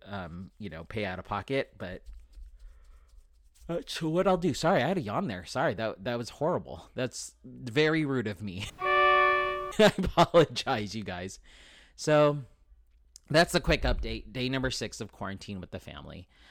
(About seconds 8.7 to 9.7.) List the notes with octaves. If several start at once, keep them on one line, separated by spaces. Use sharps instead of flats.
F#4 D5